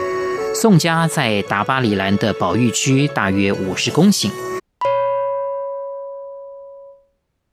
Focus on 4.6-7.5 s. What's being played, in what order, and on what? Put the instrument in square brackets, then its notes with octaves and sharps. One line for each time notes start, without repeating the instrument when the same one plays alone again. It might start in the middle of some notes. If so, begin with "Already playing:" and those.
[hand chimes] C#5 B5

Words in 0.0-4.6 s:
宋家在达巴里兰的保育区大约五十公顷，